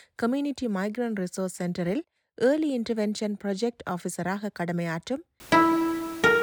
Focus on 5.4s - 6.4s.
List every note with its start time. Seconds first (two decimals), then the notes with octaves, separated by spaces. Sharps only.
5.52 E4
6.24 A#4